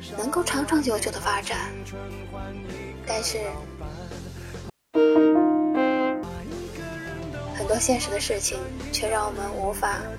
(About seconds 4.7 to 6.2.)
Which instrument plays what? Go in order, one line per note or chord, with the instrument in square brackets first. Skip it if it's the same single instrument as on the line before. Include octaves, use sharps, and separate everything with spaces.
[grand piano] D#4 [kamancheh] A#4
[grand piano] D#4
F4
[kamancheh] C4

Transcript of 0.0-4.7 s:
能够长长久久的发展。但是，